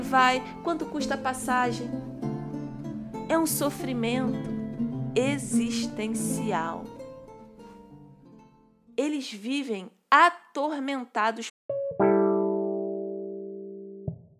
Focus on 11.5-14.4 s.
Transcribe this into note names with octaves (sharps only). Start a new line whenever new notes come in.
C#5
G3 E4 G4 A4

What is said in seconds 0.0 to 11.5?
vai, quanto custa a passagem. É um sofrimento existencial. Eles vivem atormentados